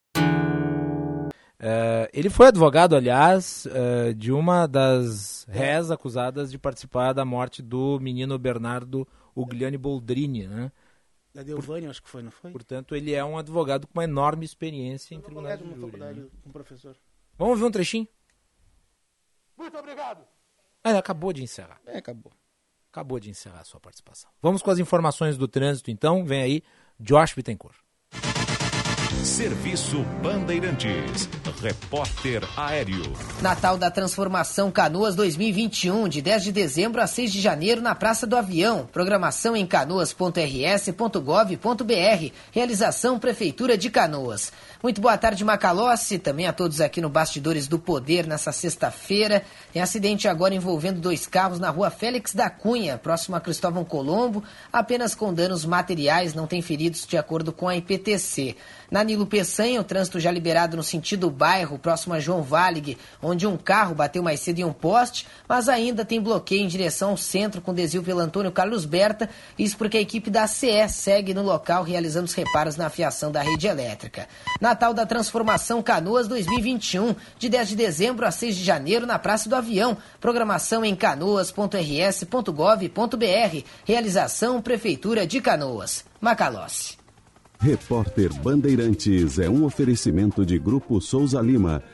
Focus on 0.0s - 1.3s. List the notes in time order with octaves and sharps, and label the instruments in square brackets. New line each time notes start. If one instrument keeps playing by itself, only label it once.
[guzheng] E2 D3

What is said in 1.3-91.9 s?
É, ele foi advogado, aliás, é, de uma das réis acusadas de participar da morte do menino Bernardo Ugliani Boldrini, né? Da Delvani, acho que foi, não foi? Portanto, ele é um advogado com uma enorme experiência em tribunais de júri. Né? Com professor. Vamos ver um trechinho? Muito obrigado. Ah, acabou de encerrar. É, acabou acabou de encerrar a sua participação. Vamos com as informações do trânsito, então. Vem aí, Josh Bittencourt. Serviço Bandeirantes. Repórter Aéreo. Natal da Transformação Canoas 2021, de 10 de dezembro a 6 de janeiro, na Praça do Avião. Programação em canoas.rs.gov.br. Realização Prefeitura de Canoas. Muito boa tarde, Macalossi. Também a todos aqui no Bastidores do Poder nessa sexta-feira. Tem acidente agora envolvendo dois carros na rua Félix da Cunha, próximo a Cristóvão Colombo, apenas com danos materiais, não tem feridos de acordo com a IPTC. Na Nilo Peçanha, o trânsito já liberado no sentido bairro, próximo a João Valig, onde um carro bateu mais cedo em um poste, mas ainda tem bloqueio em direção ao centro com desvio pelo Antônio Carlos Berta, isso porque a equipe da CE segue no local realizando os reparos na fiação da rede elétrica. Natal da Transformação Canoas 2021, de 10 de dezembro a 6 de janeiro, na Praça do Avião. Programação em canoas.rs.gov.br. Realização Prefeitura de Canoas. Macalossi. Repórter Bandeirantes é um oferecimento de Grupo Souza Lima.